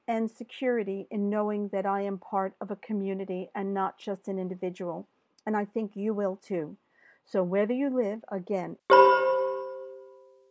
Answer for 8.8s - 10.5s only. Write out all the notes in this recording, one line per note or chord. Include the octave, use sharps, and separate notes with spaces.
G4 C5 B5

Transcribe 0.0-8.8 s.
and security in knowing that I am part of a community and not just an individual. And I think you will too. So, whether you live again